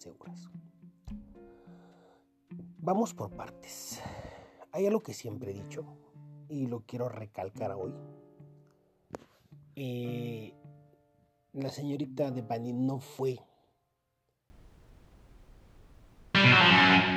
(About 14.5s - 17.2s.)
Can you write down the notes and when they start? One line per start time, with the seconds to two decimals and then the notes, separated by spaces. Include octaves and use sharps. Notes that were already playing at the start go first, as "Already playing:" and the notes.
16.35 G3
16.44 B2
16.53 F#3
16.61 F3
16.70 F#2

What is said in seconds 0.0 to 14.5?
seguras. Vamos por partes. Hay algo que siempre he dicho y lo quiero recalcar hoy. Eh, la señorita de Bani no fue.